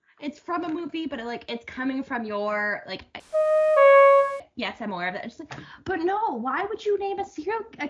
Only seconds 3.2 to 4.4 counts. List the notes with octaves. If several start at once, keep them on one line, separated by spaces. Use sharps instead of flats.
D#5
C#5